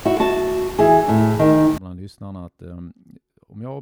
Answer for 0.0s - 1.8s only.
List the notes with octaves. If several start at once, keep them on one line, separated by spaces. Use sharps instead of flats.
E4 F#4
F#4 A5
E3 G#4
A2
D#3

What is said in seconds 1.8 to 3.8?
bland lyssnarna att eh, om jag